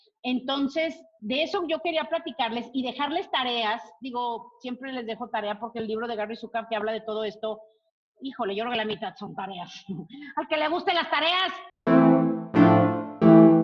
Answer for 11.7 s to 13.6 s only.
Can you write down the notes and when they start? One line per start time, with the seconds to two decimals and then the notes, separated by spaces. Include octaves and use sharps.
11.87 E3 A3 C4
12.54 A2 F3 A3 D4 F4
13.22 E3 A3 E4 G4